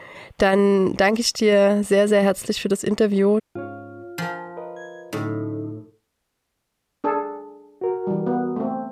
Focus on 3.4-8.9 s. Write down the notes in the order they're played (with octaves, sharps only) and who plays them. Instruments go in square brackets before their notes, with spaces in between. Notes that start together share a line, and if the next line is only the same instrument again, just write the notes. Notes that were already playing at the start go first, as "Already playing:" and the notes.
[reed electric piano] G#2 C#4 C#5 [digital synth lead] F4
[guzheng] F3 [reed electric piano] A#4 G#5 A5
[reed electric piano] A#4 B4 D#5
[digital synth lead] G#6
[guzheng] A2 [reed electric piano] D3 F#3 C#4 [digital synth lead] D#4
[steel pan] D4 G#4 A4
[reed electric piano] F#4 A#4
[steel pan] E3 G3
B3
A3 C4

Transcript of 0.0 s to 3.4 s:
Dann danke ich dir sehr, sehr herzlich für das Interview.